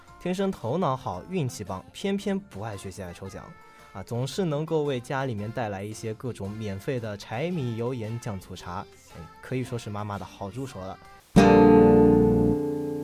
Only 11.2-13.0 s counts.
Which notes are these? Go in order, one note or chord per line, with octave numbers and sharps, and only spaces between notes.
A#1 F2 D3 G3 G#3 A#3